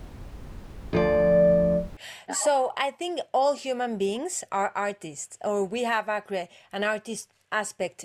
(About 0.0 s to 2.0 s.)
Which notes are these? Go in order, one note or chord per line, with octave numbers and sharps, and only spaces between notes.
D2 F3 D5